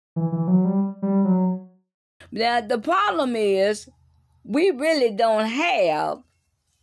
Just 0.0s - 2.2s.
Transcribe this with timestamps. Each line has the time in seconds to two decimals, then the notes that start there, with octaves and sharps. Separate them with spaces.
0.16 E3
0.32 E3
0.48 F#3
0.65 G3
1.02 G3
1.25 F#3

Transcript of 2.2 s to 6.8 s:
Now, the problem is, we really don't have